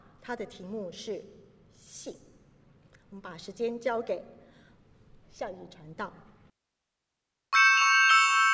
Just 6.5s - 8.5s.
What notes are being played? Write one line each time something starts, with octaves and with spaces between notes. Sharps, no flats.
C#6 E6 G6 C#7 E7
C#6 F7
E6 C#7 G7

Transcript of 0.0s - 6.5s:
他的题目是信。我们把时间交给孝仪传道。